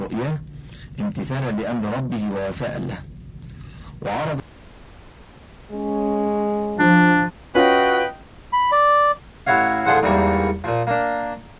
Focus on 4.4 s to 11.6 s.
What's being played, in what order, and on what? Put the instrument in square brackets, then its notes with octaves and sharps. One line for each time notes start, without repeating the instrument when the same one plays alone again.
[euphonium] G#3 [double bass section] C#4
[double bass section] F3 [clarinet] D4
[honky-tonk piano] C#4 F4 [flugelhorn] F#4 [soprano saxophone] B4 [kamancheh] D#5 G5
[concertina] B5
D5
[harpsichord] A1 E4 F#4 C#5 F5
A1 D3 F3 G#4 C5 F#5
E2 G#2 G3 A#3 C#6
A#2 F3
A#3 D4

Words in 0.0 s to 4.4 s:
رؤياه امتثالا لأمر ربه ووفاء له. وعرض